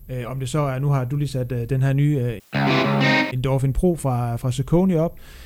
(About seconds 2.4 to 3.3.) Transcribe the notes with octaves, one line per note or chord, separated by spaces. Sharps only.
C#2
C3 E3
C#2
C4 D#4